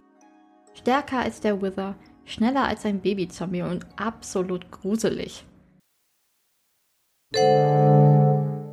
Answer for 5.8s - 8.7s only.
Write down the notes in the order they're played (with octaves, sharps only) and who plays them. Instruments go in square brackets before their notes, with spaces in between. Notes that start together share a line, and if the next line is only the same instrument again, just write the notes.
[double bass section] D3 G#3 [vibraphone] A4 C5 F#5